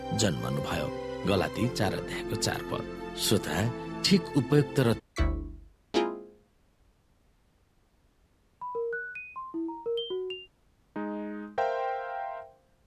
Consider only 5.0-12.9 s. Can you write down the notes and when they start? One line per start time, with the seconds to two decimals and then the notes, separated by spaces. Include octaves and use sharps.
5.16 G1 D2 E4 C#6 B6
5.94 G#3 A#3 C4 E4 F4 G#4
8.61 B5
8.75 A#4
8.93 F#6
9.15 D#7
9.36 C6
9.54 E4
9.68 A#5
9.86 A#4
9.97 G7
10.10 F#4
10.30 F7
10.96 G#3 D#4
11.58 A#4 C5 E5 F5 G5 C6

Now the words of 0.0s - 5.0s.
जन्मनु भयो। गलाती चार अध्यायको चार पद। श्रोता ठिक उपयुक्त र